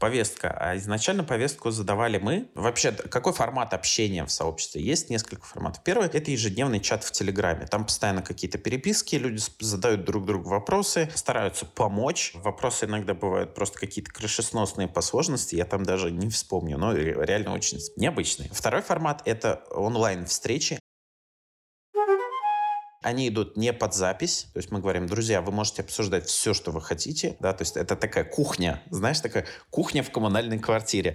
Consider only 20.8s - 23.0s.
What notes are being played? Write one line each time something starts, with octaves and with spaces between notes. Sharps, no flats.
G#4
G4
B4
C6
G#5